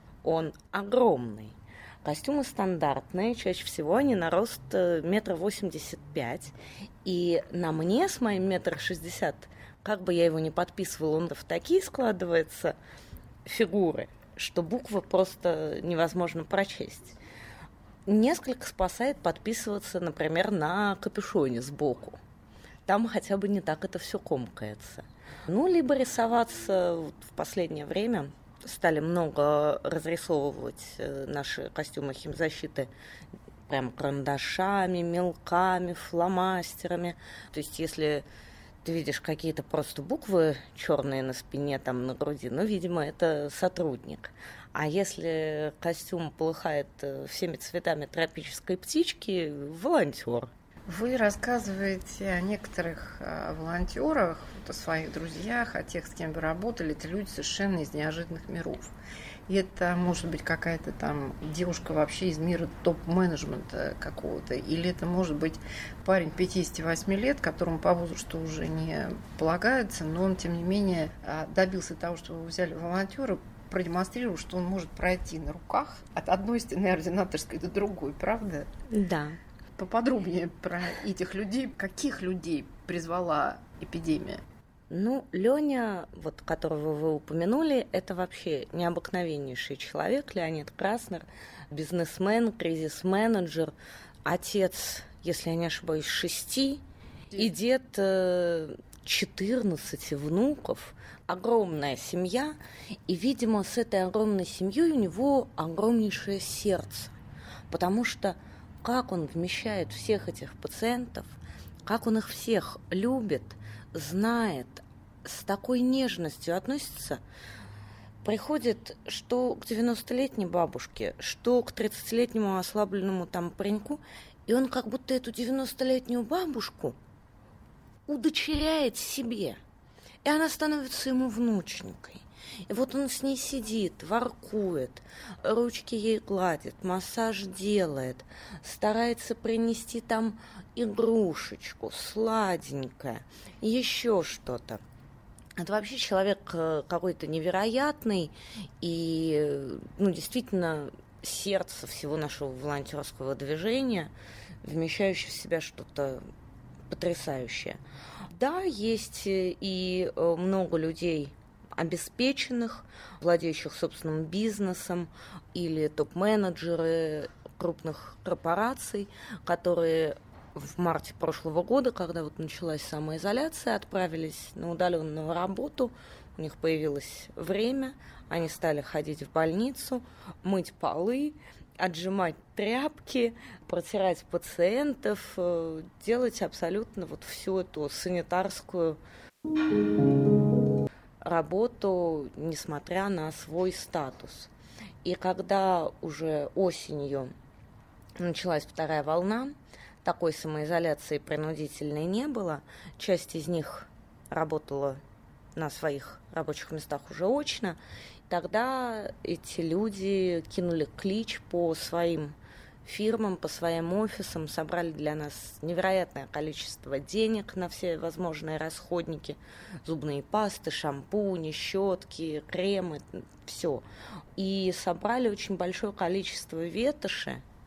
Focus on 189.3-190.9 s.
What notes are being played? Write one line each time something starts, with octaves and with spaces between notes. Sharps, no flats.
D#4
G#3
C#3
G#3
B3